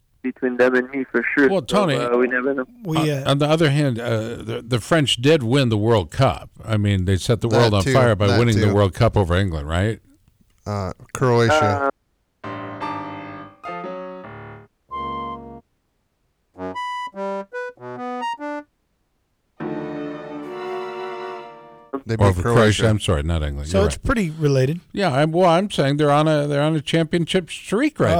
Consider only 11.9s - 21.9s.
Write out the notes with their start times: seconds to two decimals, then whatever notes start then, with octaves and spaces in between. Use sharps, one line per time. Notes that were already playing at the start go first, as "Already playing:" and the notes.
12.44 A1 G2 C6
12.80 G#1 G2 A5 A#5 D6
13.64 F3 A4 F5 D#6
13.84 F#3 C#4
14.24 D1
14.91 C#2 A#3 C6
16.56 F#2
16.75 B5
17.15 G3
17.53 B4
17.78 B2
17.97 B3
18.21 A#5
18.40 D4
19.60 D2 D#3 F3 D4 A4 D#5
20.44 A#3 F#4 D5 F5 B5 E6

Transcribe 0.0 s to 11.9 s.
between them and me for sure. Well, Tony, so, uh, we never know. We uh, on, on the other hand, uh, the, the French did win the World Cup. I mean, they set the world on too, fire by that winning the. World Cup over England, right? Uh, Croatia.